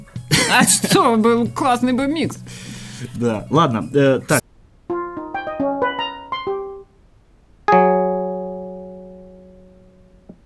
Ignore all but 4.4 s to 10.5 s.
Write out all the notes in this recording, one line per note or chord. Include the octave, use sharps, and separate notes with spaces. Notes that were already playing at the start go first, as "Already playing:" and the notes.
F4
D#4
G5
D#5
C#4
B4
A#5
C6
G4
F#3 G#4